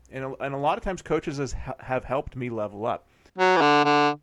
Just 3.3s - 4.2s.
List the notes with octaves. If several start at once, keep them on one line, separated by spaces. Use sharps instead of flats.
F#3
E3
D3
D3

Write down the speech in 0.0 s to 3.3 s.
And a, and a lot of times coaches has, have helped me level up.